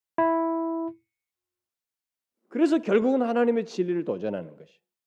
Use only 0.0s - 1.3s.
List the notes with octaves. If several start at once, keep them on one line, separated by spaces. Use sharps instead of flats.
E4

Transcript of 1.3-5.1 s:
그래서 결국은 하나님의 진리를 도전하는 것이